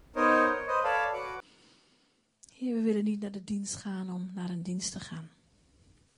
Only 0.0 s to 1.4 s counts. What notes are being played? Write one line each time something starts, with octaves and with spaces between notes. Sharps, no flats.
B3 D#4 A#4 C5 C#5 D#5
C#5
B4 C5 D#5
A4 C#5 D5 F5 A5 B5
F#4 B4 F#5 D6